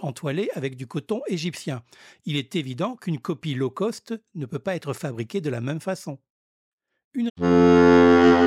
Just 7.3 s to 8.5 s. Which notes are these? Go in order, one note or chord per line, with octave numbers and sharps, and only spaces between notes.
F2